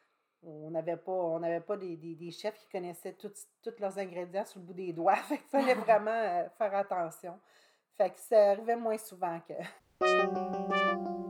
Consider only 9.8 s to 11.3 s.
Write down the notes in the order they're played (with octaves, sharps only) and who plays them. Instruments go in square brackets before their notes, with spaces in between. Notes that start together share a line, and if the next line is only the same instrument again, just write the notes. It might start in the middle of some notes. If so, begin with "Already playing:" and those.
[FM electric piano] F#3 F#4 [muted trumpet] D#5
[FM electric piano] G3 G4
F#3 F#4
G3 G4
[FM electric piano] G3 G4 [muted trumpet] D5
[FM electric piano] F4
F4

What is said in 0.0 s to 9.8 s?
on n'avait pas, on n'avait pas des, des, des chefs qui connaissaient tous leurs ingrédients sur le bout des doigts. Fait qu'il fallait vraiment faire attention. Fait que ça arrivait moins souvent que.